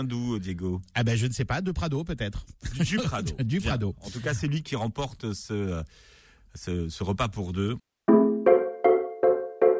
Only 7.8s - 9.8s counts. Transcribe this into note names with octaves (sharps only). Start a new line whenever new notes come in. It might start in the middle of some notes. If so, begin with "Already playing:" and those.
A3 C4 E4 G#4
F#4 A4 C5 F5
F#4 A4 C5 F5
F#4 A4 C5 F5
F#4 A4 C5 F5